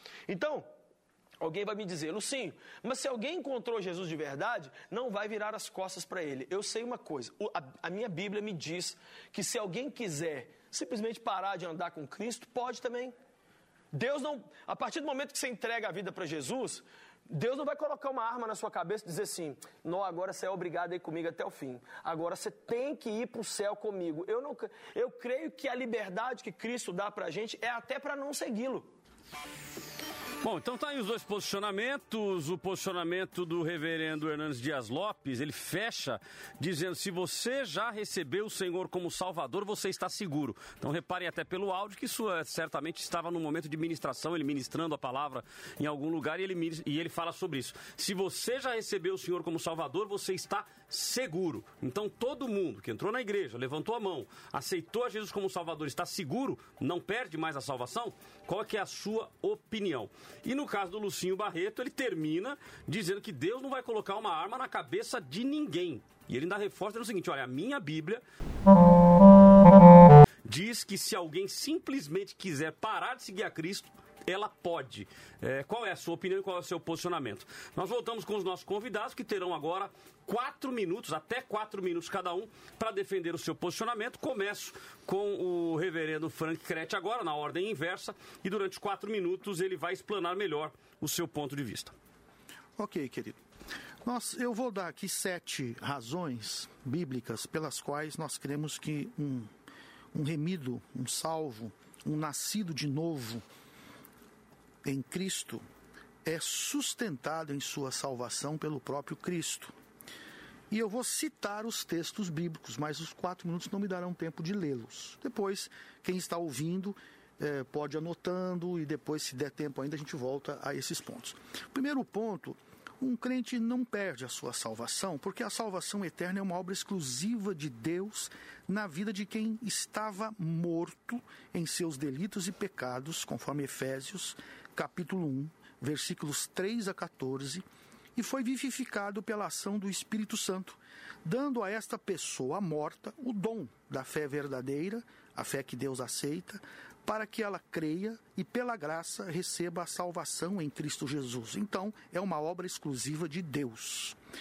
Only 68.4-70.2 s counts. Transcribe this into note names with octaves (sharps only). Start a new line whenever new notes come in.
G3
F3
G3
F3
G3
F3
D3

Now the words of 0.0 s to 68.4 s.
Então, Alguém vai me dizer, Lucinho, mas se alguém encontrou Jesus de verdade, não vai virar as costas para ele. Eu sei uma coisa, a, a, minha Bíblia me diz que se alguém quiser simplesmente parar de andar com Cristo, pode também. Deus não, a partir do momento que você entrega a vida para Jesus, Deus não vai colocar uma arma na sua cabeça e dizer assim: não, agora você é obrigado a ir comigo até o fim. Agora você tem que ir para o céu comigo. Eu, não, eu creio que a liberdade que Cristo dá para a gente é até para não segui-lo. Bom, então tá aí os dois posicionamentos. O posicionamento do reverendo Hernandes Dias Lopes, ele fecha dizendo: se você já recebeu o Senhor como Salvador, você está seguro. Então reparem até pelo áudio que isso certamente estava no momento de ministração, ele ministrando a palavra em algum lugar e ele, e ele fala sobre isso. Se você já recebeu o Senhor como Salvador, você está seguro. Então todo mundo que entrou na igreja, levantou a mão, aceitou a Jesus como Salvador, está seguro, não perde mais a salvação? Qual é, é a sua opinião? E no caso do Lucinho Barreto, ele termina dizendo que Deus não vai colocar uma arma na cabeça de ninguém. E ele ainda reforça o seguinte: olha, a minha Bíblia